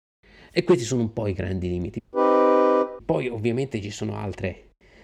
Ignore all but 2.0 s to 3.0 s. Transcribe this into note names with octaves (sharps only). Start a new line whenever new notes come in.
C4 D#4 G4 B4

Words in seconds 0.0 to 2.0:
E questi sono un po' i grandi limiti.